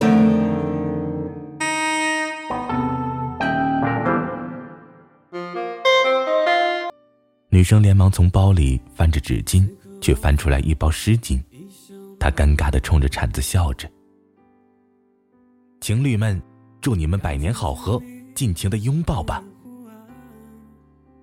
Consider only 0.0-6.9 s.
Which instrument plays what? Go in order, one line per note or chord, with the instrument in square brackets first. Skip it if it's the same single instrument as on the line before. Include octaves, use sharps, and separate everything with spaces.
[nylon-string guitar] F2 D3 D#3 A3 D4
[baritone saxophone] D#4
[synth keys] A1 [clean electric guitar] B3
[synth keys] E2 C3 B3 [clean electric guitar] A4
[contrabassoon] D#1 [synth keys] D#5 E5 F#6 [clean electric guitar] G5
[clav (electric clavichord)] A#2 D4 A#4 [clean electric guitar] D3 A4
[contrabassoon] E2 [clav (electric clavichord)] E3 G3 [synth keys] F4 C5 F5
[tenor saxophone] F3
A#3
C5
C4
D#4
F4